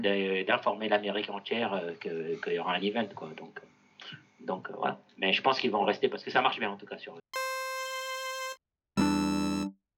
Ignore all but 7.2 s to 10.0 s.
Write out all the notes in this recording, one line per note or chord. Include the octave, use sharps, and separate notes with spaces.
C5 C6
E2 G3 A#3 D4 E6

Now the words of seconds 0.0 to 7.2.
de- d'informer l'Amérique entière euh, qu'il y aura un event, quoi. Donc, euh, donc euh, voilà. Mais je pense qu'ils vont rester parce que ça marche bien en tout cas sur,